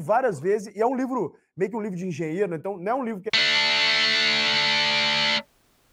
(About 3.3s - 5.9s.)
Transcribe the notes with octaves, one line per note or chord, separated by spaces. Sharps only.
A3 D4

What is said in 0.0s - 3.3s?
várias vezes e é um livro, meio que um livro de engenheiro, né? então não é um livro que